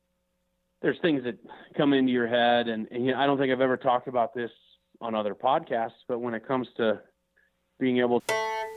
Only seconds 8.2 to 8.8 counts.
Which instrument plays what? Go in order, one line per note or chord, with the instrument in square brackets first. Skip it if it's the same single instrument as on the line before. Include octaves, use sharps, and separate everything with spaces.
[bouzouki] A3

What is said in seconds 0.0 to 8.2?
there's things that come into your head, and, and you know, I don't think I've ever talked about this on other podcasts, but when it comes to being able